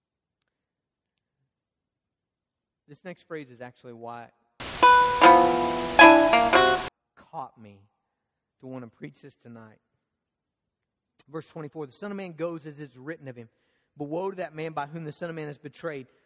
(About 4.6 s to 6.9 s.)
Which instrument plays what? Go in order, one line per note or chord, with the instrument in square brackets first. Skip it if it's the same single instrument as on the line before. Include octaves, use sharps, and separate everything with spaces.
[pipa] B4
E3 F3 B3
D4 E4 G#5
A#3
C3 F#4